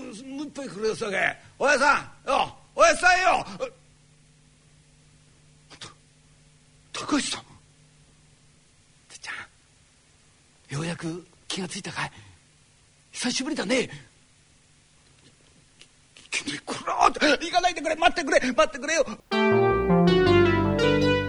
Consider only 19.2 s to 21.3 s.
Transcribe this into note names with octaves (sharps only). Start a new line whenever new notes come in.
A3 G4
A#2
B1
F3
G1 F#4
G2 F4
G1 E4
D3
A#4
G1 B4
G2 B4